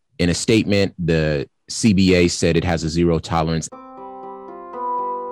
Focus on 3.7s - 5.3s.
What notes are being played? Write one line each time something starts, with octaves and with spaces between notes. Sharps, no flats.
C4 D6
G3
G3
F4
B3 B5
G3